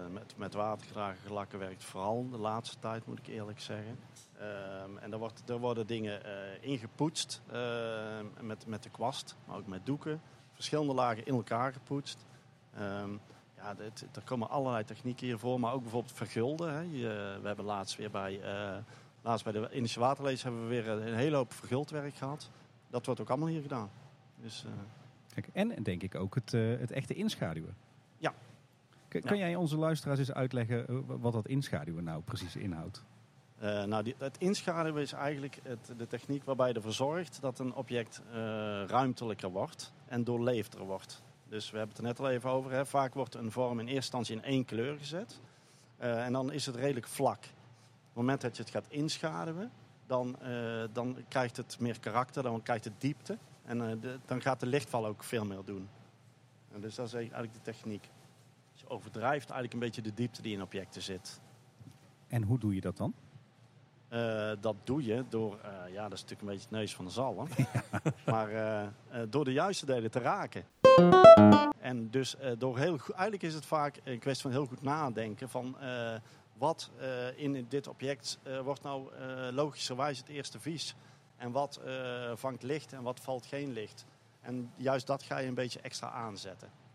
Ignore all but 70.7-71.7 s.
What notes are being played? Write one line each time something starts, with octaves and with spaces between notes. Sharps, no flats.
C5
F3
F#4
E5
G#2
D4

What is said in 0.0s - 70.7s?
met, met watergedragen lakken gewerkt, vooral de laatste tijd moet ik eerlijk zeggen. Ehm, en er, wordt, er worden dingen eh, ingepoetst eh, met, met de kwast, maar ook met doeken. Verschillende lagen in elkaar gepoetst. Ehm, ja, dit- er komen allerlei technieken hiervoor, maar ook bijvoorbeeld vergulden. Hè. Je- we hebben laatst weer bij, laatst bij de Indische Waterlees hebben we weer een hele hoop verguldwerk gehad. Dat wordt ook allemaal hier gedaan. Dus, Kijk, en denk ik ook het, eh, het echte inschaduwen. Ja. K- Kan jij onze luisteraars eens uitleggen eh, wat dat inschaduwen nou precies inhoudt? Eh, nou, die, het inschaduwen is eigenlijk het, de techniek waarbij je ervoor zorgt dat een object ruimtelijker wordt en doorleefder wordt. Dus we hebben het er net al even over. Hè. Vaak wordt een vorm in eerste instantie in één kleur gezet. En dan is het redelijk vlak. Op het moment dat je het gaat inschaduwen, dan, dan krijgt het meer karakter, dan krijgt het diepte. En eh, de- dan gaat de lichtval ook veel meer doen. En dus dat is eigenlijk de techniek. Dus je overdrijft eigenlijk een beetje de diepte die in objecten zit. En hoe doe je dat dan? Eh, dat doe je door, eh, ja, dat is natuurlijk een beetje het neus van de zalm. Maar door de juiste delen te raken.